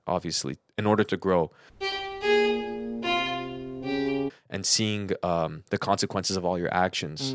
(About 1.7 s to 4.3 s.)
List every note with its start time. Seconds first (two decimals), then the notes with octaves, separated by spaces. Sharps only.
1.81 G4
2.21 A#2 G#4
2.62 A#2
3.03 C3 F4
3.83 C#3 G4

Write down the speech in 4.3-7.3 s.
and seeing um, the consequences of all your actions.